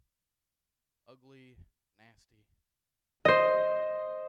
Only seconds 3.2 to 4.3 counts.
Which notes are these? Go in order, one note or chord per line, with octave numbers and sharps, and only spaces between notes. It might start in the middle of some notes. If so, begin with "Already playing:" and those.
C5 D#5